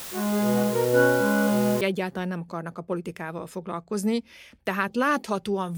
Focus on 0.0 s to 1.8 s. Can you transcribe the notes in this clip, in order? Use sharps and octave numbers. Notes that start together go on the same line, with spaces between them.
G#3 F#4
G#4
B2
F#4
B2
A#4
C#4 B4
G#3
B2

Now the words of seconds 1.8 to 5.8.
egyáltalán nem akarnak a politikával foglalkozni. Tehát láthatóan